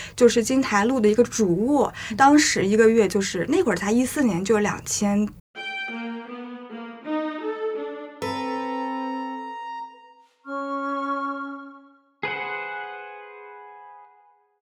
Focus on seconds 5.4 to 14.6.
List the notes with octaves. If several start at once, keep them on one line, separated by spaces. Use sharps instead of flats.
G5
A#3
B3
A#3
D#4
A4
D4
C4 A4 B4 A#5
C#4 C#6 F6
G#4 B4 C5 F#5